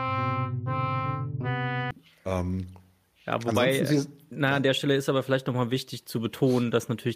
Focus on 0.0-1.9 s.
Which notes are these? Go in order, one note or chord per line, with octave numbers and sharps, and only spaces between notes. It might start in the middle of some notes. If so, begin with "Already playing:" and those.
Already playing: B2 C4
G#2
B2
C3
D3 C4
D3
B2
C3 B3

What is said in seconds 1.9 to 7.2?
Ähm, ja, wobei, na, an der Stelle ist aber vielleicht nochmal wichtig zu betonen, dass natürlich